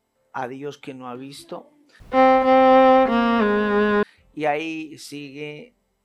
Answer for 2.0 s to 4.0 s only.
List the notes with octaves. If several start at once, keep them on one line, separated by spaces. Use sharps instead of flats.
C4
C4
A#3
G#3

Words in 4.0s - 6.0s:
Y ahí sigue,